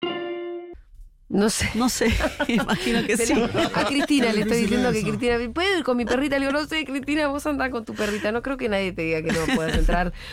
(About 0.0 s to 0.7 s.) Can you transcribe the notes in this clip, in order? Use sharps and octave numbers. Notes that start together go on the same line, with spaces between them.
F4 D5 F5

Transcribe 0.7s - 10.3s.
No sé. No sé, imagino que sí. A Cristina le estoy diciendo que. Cristina, ¿puedo ir con mi perrita? Le digo, no sé, Cristina, vos andás con tu perrita. No creo que nadie te diga que no puedas entrar